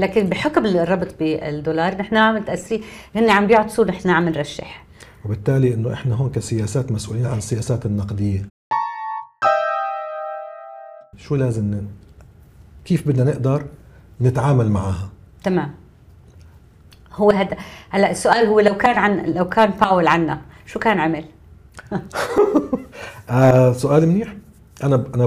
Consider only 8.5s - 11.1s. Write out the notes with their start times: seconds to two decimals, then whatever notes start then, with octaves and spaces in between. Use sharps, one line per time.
8.71 A5 A#5 C#6
9.42 D#5 E5 G5 D#6 E6 G6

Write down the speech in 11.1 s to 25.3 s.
شو لازم ن... كيف بدنا نقدر نتعامل معها؟ تمام. هو هذا هلا السؤال هو لو كان عن لو كان باول عنا شو كان عمل؟ آه سؤال منيح. أنا أنا